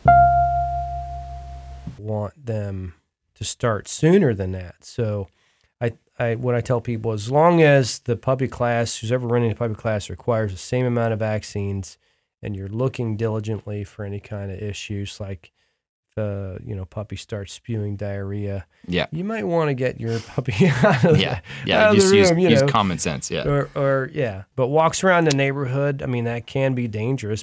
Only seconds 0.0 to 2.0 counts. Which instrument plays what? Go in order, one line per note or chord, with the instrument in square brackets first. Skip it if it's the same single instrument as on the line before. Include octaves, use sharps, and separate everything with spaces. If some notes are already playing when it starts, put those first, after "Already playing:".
[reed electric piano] C2 F5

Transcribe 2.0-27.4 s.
want them to start sooner than that. So I, I what I tell people as long as the puppy class, who's ever running a puppy class, requires the same amount of vaccines, and you're looking diligently for any kind of issues like the you know puppy starts spewing diarrhea, Yeah. you might want to get your puppy out of Yeah, the, yeah. out of Just the use, room, you use know. common sense. Yeah, Or, or yeah, but walks around the neighborhood. I mean, that can be dangerous